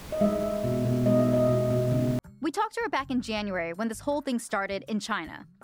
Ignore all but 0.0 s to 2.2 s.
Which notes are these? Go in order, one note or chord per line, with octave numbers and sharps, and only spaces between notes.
D#5
G#3 E5
G#3
B2
B2
G#3 D#5
E5
G#3
D#5
B2
B2
C#3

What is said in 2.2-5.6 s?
We talked to her back in January when this whole thing started in China.